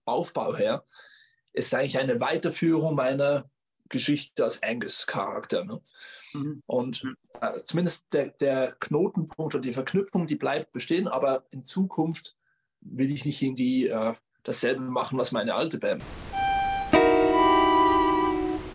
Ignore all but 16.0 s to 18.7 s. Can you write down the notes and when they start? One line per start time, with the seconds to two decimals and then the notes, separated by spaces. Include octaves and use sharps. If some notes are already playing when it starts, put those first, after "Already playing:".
16.34 G5
16.93 D#4 E4 F#4 A#4
17.34 G4 B5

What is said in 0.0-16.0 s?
Aufbau her, ist eigentlich eine Weiterführung meiner Geschichte als Angus-Charakter. Ne? Mhm. Und äh, zumindest der, der Knotenpunkt oder die Verknüpfung, die bleibt bestehen, aber in Zukunft will ich nicht irgendwie äh, dasselbe machen, was meine alte Band